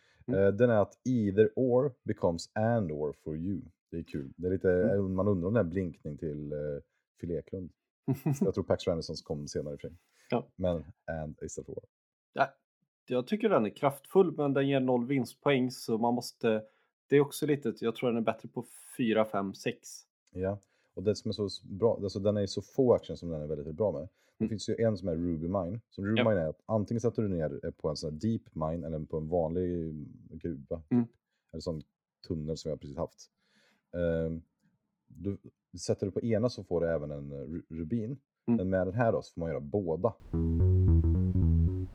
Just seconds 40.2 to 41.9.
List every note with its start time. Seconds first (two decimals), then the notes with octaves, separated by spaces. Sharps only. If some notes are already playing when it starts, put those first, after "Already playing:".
40.34 E2
40.60 F#2
40.88 E2
41.04 E2
41.15 F#2
41.35 F#2
41.42 E2
41.68 F#2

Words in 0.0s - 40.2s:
Mm. Eh, den är att either or becomes and or for you. Det är kul. Det är lite, Mm. Man undrar om det är en blinkning till eh, Phil Eklund. Jag tror Pax Renessons kom senare i och för sig. Ja. Men and istället för or. Ja, jag tycker den är kraftfull men den ger noll vinstpoäng så man måste det är också lite, jag tror den är bättre på 4, 5, 6. Ja, och det som är så bra, alltså den är så få action som den är väldigt, väldigt bra med. Det Mm. finns ju en som är Ruby Mine. Så Ruby Ja. Mine är att antingen sätter du ner på en sån här deep mine eller på en vanlig gruva. Typ. Mm. Eller sån tunnel som vi har precis haft. Ehm, du sätter du på ena så får du även en eh, ru- rubin. Mm. Men med den här då så får man göra båda.